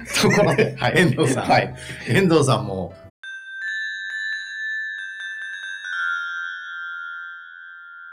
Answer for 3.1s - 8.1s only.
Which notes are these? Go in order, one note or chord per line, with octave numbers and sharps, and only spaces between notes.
G6
A6
G#6
A6
G#6
G6
G6
G6
G#6
G6
F#6
F6
F#6